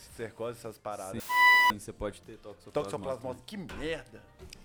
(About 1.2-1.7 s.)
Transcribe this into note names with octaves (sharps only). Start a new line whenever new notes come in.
B5